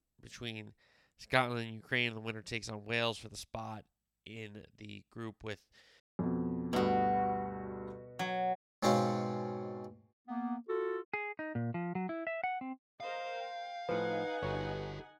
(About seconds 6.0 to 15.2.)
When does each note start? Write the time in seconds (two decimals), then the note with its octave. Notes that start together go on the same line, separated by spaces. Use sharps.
6.19 F2 B2
6.73 D2 G2 B2 B3 F#4
8.19 F#3
8.83 G#2 B2 C4 C#4 F5
10.26 A#3 B3
10.68 F4 F#4 A4
11.14 G#4
11.39 D#4
11.55 A#2
11.74 F3
11.95 F#3
12.09 E4
12.27 E5
12.44 F#5
12.61 C4
13.00 A#4 C5 D#5 F5
13.37 G5
13.89 A2 F3 D#4 B4 F#5 G#5
14.43 G1 F#4 G4 A4 C#5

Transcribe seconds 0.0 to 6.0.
between Scotland and Ukraine. The winner takes on Wales for the spot in the group with